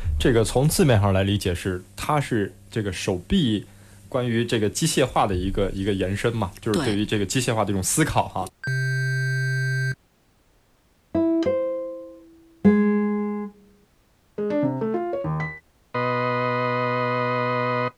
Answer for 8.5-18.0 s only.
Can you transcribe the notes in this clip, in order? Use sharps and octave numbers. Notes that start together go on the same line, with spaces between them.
C3 G6
E4
C5
G#3
G#3
D4
C3
A3
F4
C#5
D#2
B6
B2 B4 D#5 C6